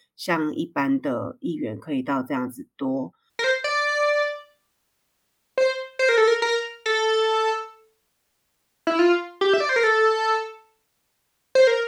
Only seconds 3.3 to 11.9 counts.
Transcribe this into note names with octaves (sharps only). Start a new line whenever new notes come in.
A#4
C5
D5
C5
C5
A#4
A4
A#4
A#4
A4
E4
F4
G4
E5
D5
C5
A#4
A4
C5
A#4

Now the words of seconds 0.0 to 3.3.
像一般的议员可以到这样子多，